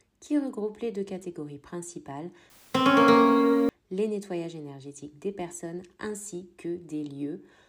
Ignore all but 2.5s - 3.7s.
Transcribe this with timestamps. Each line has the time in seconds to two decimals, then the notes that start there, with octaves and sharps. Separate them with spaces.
2.74 C4
2.86 C#4
2.97 A#3
3.08 A#3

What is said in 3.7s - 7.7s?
les nettoyages énergétiques des personnes ainsi que des lieux,